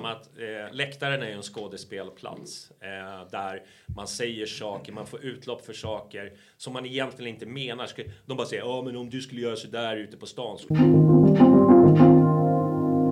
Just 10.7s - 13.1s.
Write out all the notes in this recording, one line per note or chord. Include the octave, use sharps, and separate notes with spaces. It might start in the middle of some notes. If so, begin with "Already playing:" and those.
Already playing: D#3
C4 F4
D#3
C4 F4
G3
C4 F4
G3
C4 F4
D#3
C4 F4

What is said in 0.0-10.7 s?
att eh, läktaren är ju en skådespelplats eh, där man säger saker, man får utlopp för saker som man egentligen inte menar. De bara säger ja, men om du skulle göra så där ute på stan så